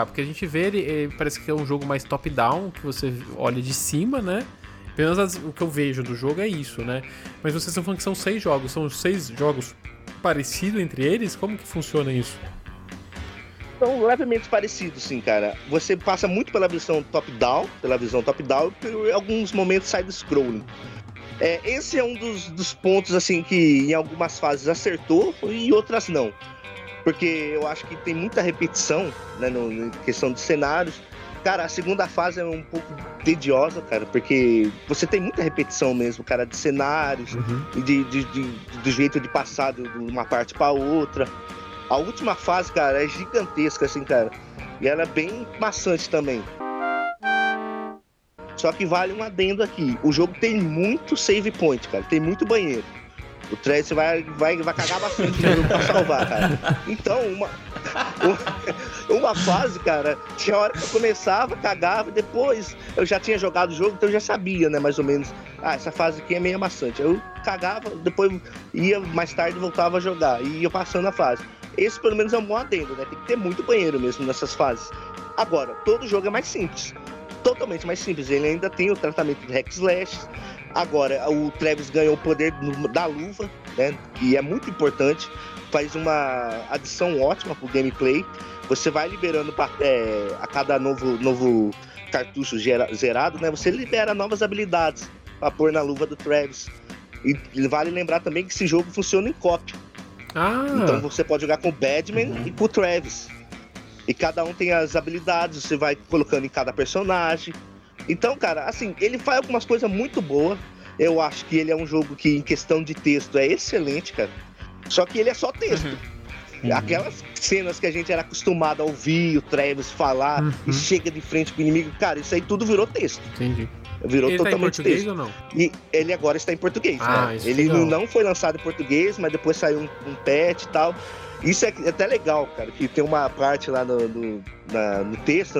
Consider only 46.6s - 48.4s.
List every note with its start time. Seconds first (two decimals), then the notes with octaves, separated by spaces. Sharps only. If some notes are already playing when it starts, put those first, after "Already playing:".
Already playing: C4 D#4 G4
46.80 F5
47.23 A3 D#4 G4 G5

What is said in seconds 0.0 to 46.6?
Porque a gente vê ele, ele parece que é um jogo mais top-down, que você olha de cima, né? Pelo menos o que eu vejo do jogo é isso, né? Mas vocês estão falando que são seis jogos, são seis jogos parecidos entre eles? Como que funciona isso? São levemente parecidos, sim, cara. Você passa muito pela visão top-down, pela visão top-down, e alguns momentos side-scrolling. É, esse é um dos, dos pontos assim que em algumas fases acertou e outras não. Porque eu acho que tem muita repetição né, no, na questão de cenários. Cara, a segunda fase é um pouco tediosa, cara, porque você tem muita repetição mesmo, cara, de cenários, uhum. e de, de, de, do jeito de passar de uma parte para outra. A última fase, cara, é gigantesca, assim, cara. E ela é bem maçante também.